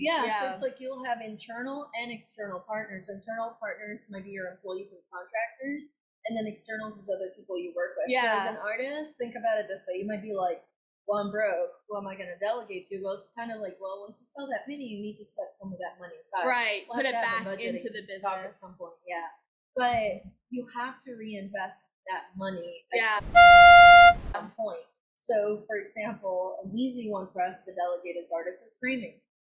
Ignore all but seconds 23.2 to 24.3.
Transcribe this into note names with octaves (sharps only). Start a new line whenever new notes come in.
F5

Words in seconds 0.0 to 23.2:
yeah, So it's like you'll have internal and external partners. Internal partners might be your employees and contractors. And then externals is other people you work with. Yeah. So as an artist, think about it this way. You might be like, well, I'm broke. Who am I going to delegate to? Well, it's kind of like, well, once you sell that many, you need to set some of that money aside. right. We'll Put it to have a back into the business. At some point, yeah. But you have to reinvest that money at Yeah.